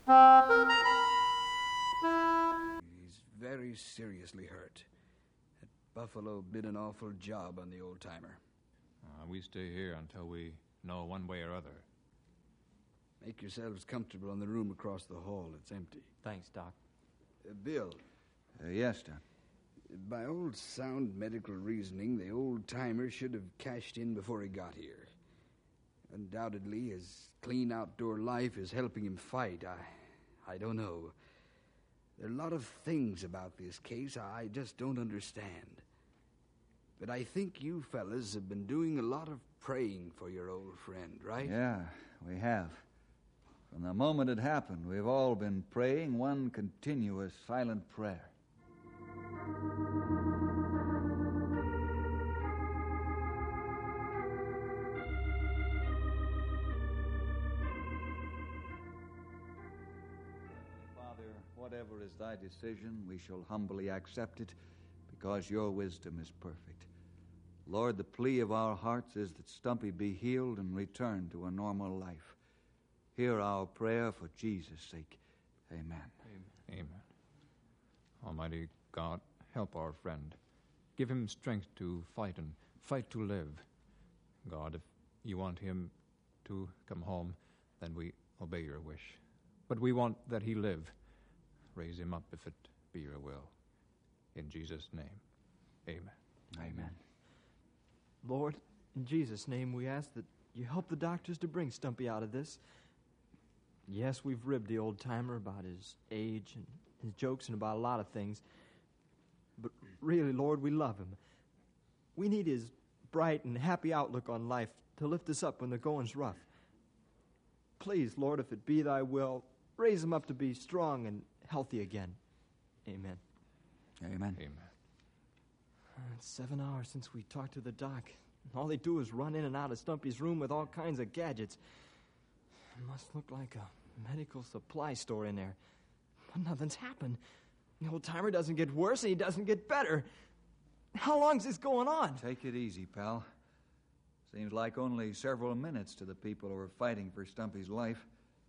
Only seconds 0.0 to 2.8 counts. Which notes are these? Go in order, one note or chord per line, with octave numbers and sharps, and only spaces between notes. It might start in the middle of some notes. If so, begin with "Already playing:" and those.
C4
A#4
A#5
B5
E4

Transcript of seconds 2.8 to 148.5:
He's very seriously hurt. That buffalo did an awful job on the old timer. Uh, we stay here until we know one way or other. Make yourselves comfortable in the room across the hall. It's empty. Thanks, Doc. Uh, Bill, Uh, yes, Doc. By old sound medical reasoning, the old timer should have cashed in before he got here. Undoubtedly, his clean outdoor life is helping him fight. I, I don't know. There are a lot of things about this case I just don't understand. But I think you fellas have been doing a lot of praying for your old friend, right? Yeah, we have. From the moment it happened, we've all been praying one continuous silent prayer. Whatever is thy decision, we shall humbly accept it because your wisdom is perfect. Lord, the plea of our hearts is that Stumpy be healed and return to a normal life. Hear our prayer for Jesus' sake. Amen. Amen. Almighty God, help our friend. Give him strength to fight and fight to live. God, if you want him to come home, then we obey your wish. But we want that he live. Raise him up if it be your will. In Jesus' name, amen. Amen. Lord, in Jesus' name, we ask that you help the doctors to bring Stumpy out of this. Yes, we've ribbed the old timer about his age and his jokes and about a lot of things. But really, Lord, we love him. We need his bright and happy outlook on life to lift us up when the going's rough. Please, Lord, if it be thy will, raise him up to be strong and healthy again. Amen. Amen. Amen. It's seven hours since we talked to the doc. All they do is run in and out of Stumpy's room with all kinds of gadgets. It must look like a medical supply store in there. But nothing's happened. The old timer doesn't get worse and he doesn't get better. How long's this going on? Take it easy, pal. Seems like only several minutes to the people who are fighting for Stumpy's life.